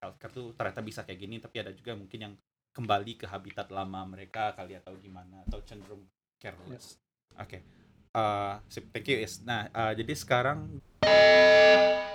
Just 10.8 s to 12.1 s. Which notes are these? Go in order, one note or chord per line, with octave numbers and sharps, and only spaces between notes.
A4 D#5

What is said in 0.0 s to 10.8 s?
healthcare tuh ternyata bisa kayak gini tapi ada juga mungkin yang kembali ke habitat lama mereka kali atau gimana atau cenderung careless oke okay. Uh, thank you is. Nah, uh, jadi sekarang